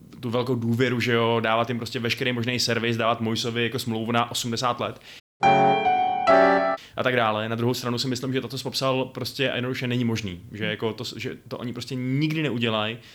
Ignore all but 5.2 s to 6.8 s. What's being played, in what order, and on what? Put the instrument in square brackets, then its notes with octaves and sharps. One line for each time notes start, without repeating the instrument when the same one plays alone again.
[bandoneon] C#3 F#3 A3 [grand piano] G5
[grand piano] F#5
[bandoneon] F#3 C#4 G4 D5 [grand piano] E5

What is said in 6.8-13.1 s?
a tak dále. Na druhou stranu si myslím, že to, co jsi popsal, prostě jednoduše není možný, že, jako to, že to oni prostě nikdy neudělají,